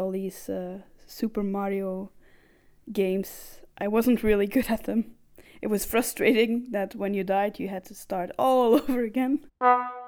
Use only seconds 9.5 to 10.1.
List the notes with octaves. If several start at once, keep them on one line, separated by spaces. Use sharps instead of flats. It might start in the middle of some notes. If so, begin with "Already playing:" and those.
B3